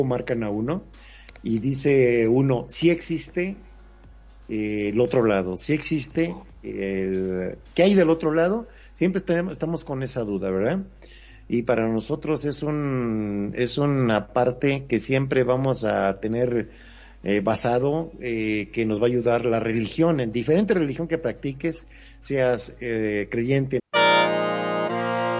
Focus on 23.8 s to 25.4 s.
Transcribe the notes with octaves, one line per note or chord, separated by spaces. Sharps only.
A#2 F3 G#3 D#4 A#4 D5
A#2 F3 A#3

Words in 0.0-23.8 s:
marcan a uno y dice uno, si existe eh, el otro lado, si existe el... ¿Qué hay del otro lado? Siempre tenemos, estamos con esa duda, ¿verdad? y para nosotros es un es una parte que siempre vamos a tener eh, basado eh, que nos va a ayudar la religión en diferente religión que practiques seas eh, creyente